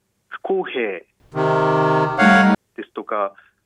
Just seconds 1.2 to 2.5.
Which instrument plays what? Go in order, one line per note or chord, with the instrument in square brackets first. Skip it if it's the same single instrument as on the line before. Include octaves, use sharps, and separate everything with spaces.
[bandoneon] C3 D#3
[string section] G3 A3 D#4 [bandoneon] C#5 F5 F#5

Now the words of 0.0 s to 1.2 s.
不公平